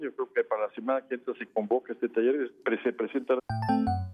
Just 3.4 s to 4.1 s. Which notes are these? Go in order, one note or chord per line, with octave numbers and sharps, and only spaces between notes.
A2 G5
A5
A3 C4 G5
F#2 F#5